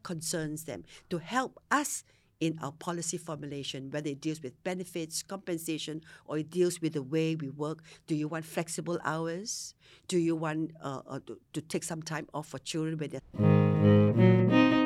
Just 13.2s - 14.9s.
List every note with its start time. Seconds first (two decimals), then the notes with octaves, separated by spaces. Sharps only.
13.36 G#2 D#3
13.81 G#2
14.14 A#2 F#3
14.50 C4 D#4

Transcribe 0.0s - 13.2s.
concerns them, to help us in our policy formulation, whether it deals with benefits, compensation, or it deals with the way we work. Do you want flexible hours? Do you want uh, uh, to, to take some time off for children when they're